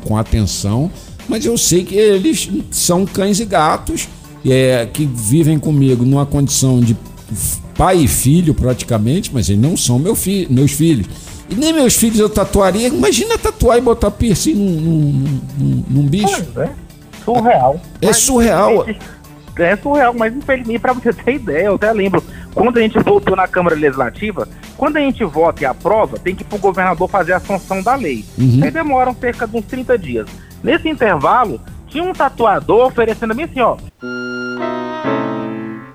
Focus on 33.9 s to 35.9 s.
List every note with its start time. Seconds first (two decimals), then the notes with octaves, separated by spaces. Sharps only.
34.03 B2 F6
34.60 D#4 F4 E5
35.04 A2 C3 C#4 A4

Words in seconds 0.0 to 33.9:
com atenção, mas eu sei que eles são cães e gatos é, que vivem comigo numa condição de pai e filho praticamente, mas eles não são meu fi meus filhos. E nem meus filhos eu tatuaria. Imagina tatuar e botar piercing num, num, num, num bicho. Pois é. Surreal. É surreal. É surreal, mas infelizmente, pra você ter ideia, eu até lembro, quando a gente votou na Câmara Legislativa, quando a gente vota e aprova, tem que ir pro governador fazer a sanção da lei. Uhum. Aí demoram cerca de uns 30 dias. Nesse intervalo, tinha um tatuador oferecendo bem assim, ó,